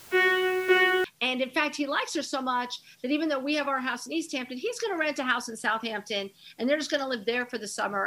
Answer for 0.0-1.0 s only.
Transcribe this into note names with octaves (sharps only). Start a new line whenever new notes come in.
F#4
F#4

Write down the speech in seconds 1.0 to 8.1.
And in fact, he likes her so much that even though we have our house in East Hampton, he's going to rent a house in Southampton and they're just going to live there for the summer.